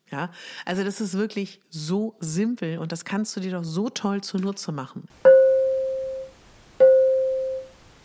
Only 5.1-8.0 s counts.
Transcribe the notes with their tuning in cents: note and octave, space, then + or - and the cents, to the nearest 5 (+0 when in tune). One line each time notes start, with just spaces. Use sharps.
C5 +15
C5 +5